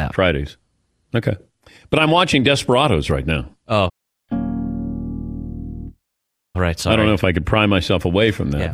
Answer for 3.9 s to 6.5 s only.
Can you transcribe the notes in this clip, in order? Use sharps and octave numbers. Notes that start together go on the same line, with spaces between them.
D#1 F#3 A#3 C#4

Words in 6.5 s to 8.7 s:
right. Sorry. I don't know if I could pry myself away from that. Yeah.